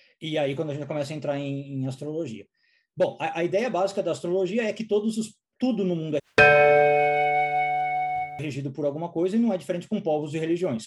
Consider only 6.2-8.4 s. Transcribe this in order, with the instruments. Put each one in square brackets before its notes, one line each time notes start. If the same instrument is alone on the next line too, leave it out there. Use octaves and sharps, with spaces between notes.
[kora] D3 [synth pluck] A4 [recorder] F#5 [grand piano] G6 D#7